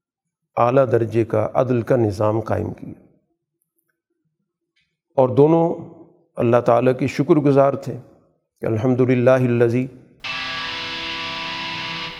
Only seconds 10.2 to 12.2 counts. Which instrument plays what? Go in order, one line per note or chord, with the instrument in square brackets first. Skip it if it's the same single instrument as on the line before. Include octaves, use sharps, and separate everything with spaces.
[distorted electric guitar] C3 E3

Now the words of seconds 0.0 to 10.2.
اعلیٰ درجے کا عدل کا نظام قائم کیا۔ اور دونوں اللہ تعالیٰ کی شکر گزار تھے کہ الحمد للہ الزی